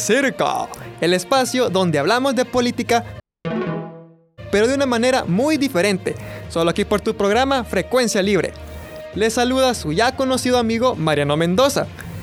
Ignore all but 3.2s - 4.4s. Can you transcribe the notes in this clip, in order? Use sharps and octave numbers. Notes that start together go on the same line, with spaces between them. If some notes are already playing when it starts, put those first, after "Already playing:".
E3
A3
F#4
G#3
E3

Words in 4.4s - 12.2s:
pero de una manera muy diferente, solo aquí por tu programa Frecuencia Libre. Les saluda su ya conocido amigo Mariano Mendoza,